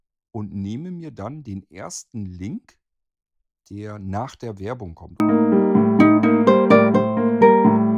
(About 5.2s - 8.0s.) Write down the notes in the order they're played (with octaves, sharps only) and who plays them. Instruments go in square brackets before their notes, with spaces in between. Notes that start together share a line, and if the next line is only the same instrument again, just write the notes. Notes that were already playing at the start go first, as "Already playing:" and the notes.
Already playing: [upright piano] A2 [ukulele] D#4
[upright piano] A#3
G3
A2
[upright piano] A2 [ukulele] D#4
[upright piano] A#3 [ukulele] D#4
[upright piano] G3 [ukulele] C5
[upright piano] A2 [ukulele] A#4 D5
[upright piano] A2 [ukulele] C5
[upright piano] A#3
[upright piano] G3 [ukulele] A#4
[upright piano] A2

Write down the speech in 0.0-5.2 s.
und nehme mir dann den ersten Link der nach der Werbung kommt.